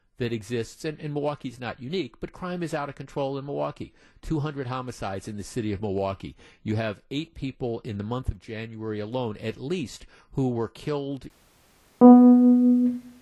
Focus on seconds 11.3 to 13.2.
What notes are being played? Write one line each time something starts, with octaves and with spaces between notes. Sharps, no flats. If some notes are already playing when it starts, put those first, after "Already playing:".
B3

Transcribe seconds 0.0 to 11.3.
that exists, and, and Milwaukee's not unique, but crime is out of control in Milwaukee. 200 homicides in the city of Milwaukee. You have eight people in the month of January alone, at least, who were killed,